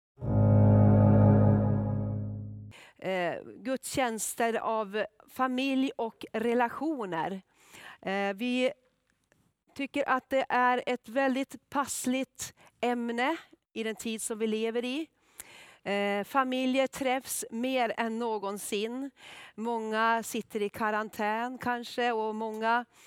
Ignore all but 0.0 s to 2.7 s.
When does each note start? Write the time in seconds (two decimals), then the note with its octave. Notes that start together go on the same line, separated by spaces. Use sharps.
0.21 G#1 C#3